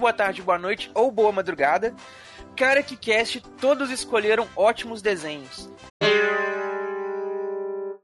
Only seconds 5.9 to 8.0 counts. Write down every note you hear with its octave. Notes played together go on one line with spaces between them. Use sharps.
G3 G#3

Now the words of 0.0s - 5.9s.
boa tarde, boa noite ou boa madrugada. Cara que cast, todos escolheram ótimos desenhos.